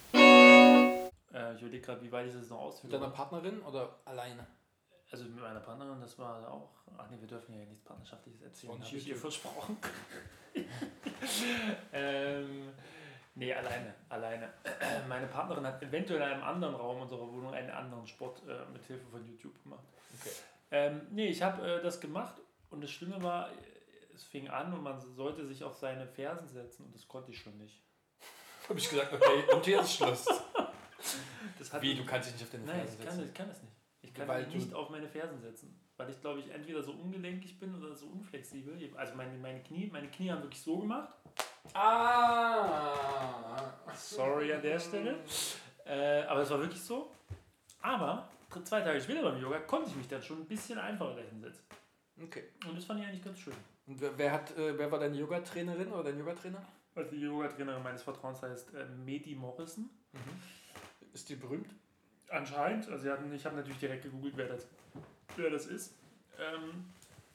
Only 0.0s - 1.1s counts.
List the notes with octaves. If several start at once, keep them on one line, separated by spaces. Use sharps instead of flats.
B3 D4 F#4 C#5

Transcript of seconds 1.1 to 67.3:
Äh, ich überlege gerade, wie weit ich das noch Mit deiner ausführe. Partnerin oder alleine? Also mit meiner Partnerin, das war auch. Ach nee, wir dürfen ja nichts Partnerschaftliches erzählen. Habe ich ihr YouTube. versprochen. ähm, nee, alleine. Alleine. Meine Partnerin hat eventuell in einem anderen Raum unserer Wohnung einen anderen Sport äh, mit Hilfe von YouTube gemacht. Okay. Ähm, nee, ich habe äh, das gemacht und das Schlimme war, äh, es fing an und man sollte sich auf seine Fersen setzen und das konnte ich schon nicht. Habe ich gesagt, okay, und hier ist Schluss. Das Wie, du kannst dich nicht auf deine Nein, Fersen ich kann, setzen? ich kann es nicht. Ich kann mich nicht auf meine Fersen setzen. Weil ich glaube ich entweder so ungelenkig bin oder so unflexibel. Also meine, meine Knie, meine Knie haben wirklich so gemacht. Ah! Sorry an der Stelle. Äh, aber es war wirklich so. Aber zwei Tage später beim Yoga konnte ich mich dann schon ein bisschen einfacher da hinsetzen. Okay. Und das fand ich eigentlich ganz schön. Und wer, wer, hat, äh, wer war deine Yoga-Trainerin oder dein Yoga-Trainer? Also die Yoga-Trainerin meines Vertrauens heißt äh, Medi Morrison. Ist die berühmt? Anscheinend. Also hatten, ich habe natürlich direkt gegoogelt, wer das, wer das ist. Ähm,